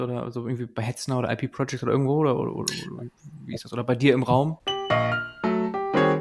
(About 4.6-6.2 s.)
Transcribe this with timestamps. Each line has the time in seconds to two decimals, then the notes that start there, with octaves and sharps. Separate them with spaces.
4.67 G4 F#7
4.90 A#1 D#5 F5 C#6
5.12 F6
5.43 F#3 A3
5.74 G4
5.93 D#3 G3 C4 F#4 G#4 C#5